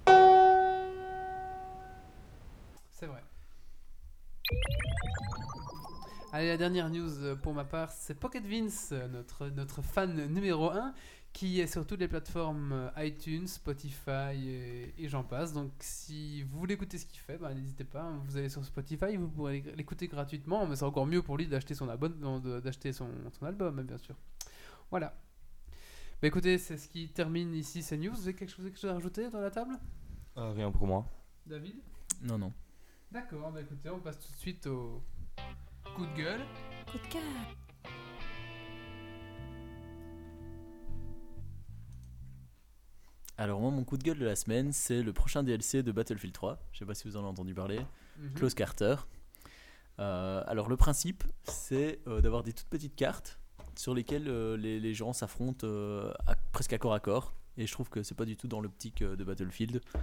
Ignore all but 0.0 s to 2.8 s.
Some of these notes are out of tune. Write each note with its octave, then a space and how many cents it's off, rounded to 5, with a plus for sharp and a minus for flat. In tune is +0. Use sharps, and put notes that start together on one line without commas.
F#4 +25